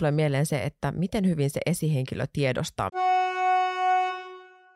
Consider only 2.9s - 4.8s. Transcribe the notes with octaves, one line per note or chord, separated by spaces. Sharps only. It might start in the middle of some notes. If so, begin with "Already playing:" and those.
F#4 F#5